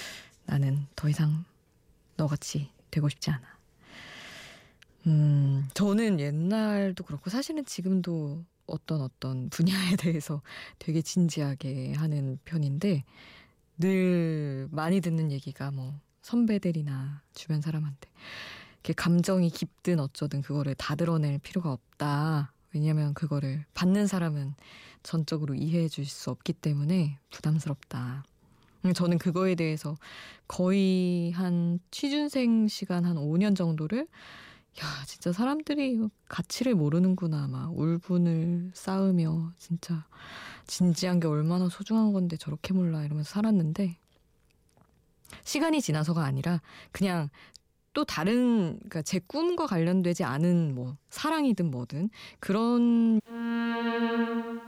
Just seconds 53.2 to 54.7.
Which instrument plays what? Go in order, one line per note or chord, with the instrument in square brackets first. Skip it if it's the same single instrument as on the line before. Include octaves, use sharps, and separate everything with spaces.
[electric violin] A#3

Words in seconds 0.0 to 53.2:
나는 더 이상 너같이 되고 싶지 않아. 음, 저는 옛날도 그렇고 사실은 지금도 어떤 어떤 분야에 대해서 되게 진지하게 하는 편인데 늘 많이 듣는 얘기가 뭐 선배들이나 주변 사람한테 감정이 깊든 어쩌든 그거를 다 드러낼 필요가 없다. 왜냐면 그거를 받는 사람은 전적으로 이해해 줄수 없기 때문에 부담스럽다. 음, 저는 그거에 대해서 거의 한 취준생 시간 한 5년 정도를 야, 진짜 사람들이 가치를 모르는구나. 막 울분을 쌓으며 진짜 진지한 게 얼마나 소중한 건데 저렇게 몰라 이러면서 살았는데 시간이 지나서가 아니라 그냥 또 다른 그러니까 제 꿈과 관련되지 않은 뭐 사랑이든 뭐든 그런